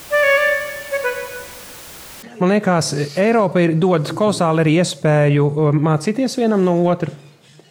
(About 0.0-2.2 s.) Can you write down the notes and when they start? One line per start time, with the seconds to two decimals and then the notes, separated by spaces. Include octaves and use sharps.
0.11 D5
0.23 C#5
0.37 D5
0.91 C#5
1.03 B4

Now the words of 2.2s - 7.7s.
Man liekas, Eiropa ir dod kolosāli arī iespēju mācīties vienam no otra.